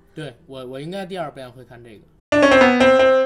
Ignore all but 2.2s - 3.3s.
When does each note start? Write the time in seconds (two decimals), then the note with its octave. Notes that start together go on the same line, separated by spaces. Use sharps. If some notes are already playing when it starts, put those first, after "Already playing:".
2.32 D4
2.43 C#4
2.51 C4
2.61 B3
2.80 C4
2.99 C4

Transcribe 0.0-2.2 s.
对我我应该第二遍会看这个，